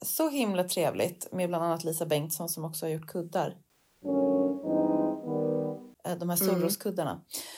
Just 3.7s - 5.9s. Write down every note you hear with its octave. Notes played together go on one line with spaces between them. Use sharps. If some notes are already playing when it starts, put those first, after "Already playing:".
G2 D#3 F#3 A3 C#4
G2 E3 G#3 C4 D#4
D#3 G3 B3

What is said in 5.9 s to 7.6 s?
Uh, de här Soros-kuddarna.